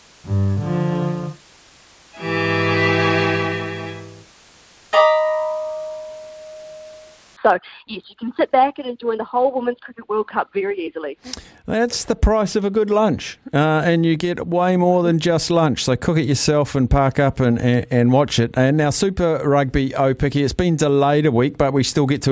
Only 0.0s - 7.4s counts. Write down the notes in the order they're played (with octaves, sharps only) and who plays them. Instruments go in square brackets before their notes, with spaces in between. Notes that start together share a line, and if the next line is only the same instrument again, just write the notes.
[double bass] G2
D3 F3
[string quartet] G#2 E3 G4 E5 G#5
[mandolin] D#5 A#5 B5 D6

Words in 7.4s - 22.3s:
So yes, you can sit back and enjoy the whole Women's Cricket World Cup very easily. That's the price of a good lunch, uh, and you get way more than just lunch. So cook it yourself and park up and, and, and watch it. And now Super Rugby Aupiki, it's been delayed a week, but we still get to